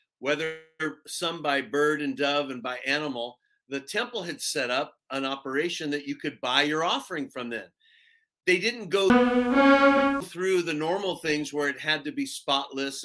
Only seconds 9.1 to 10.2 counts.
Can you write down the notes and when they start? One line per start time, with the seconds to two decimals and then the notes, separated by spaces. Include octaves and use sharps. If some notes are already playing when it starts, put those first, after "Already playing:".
Already playing: B3
9.54 C#4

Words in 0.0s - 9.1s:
whether some by bird and dove and by animal, the temple had set up an operation that you could buy your offering from then. They didn't go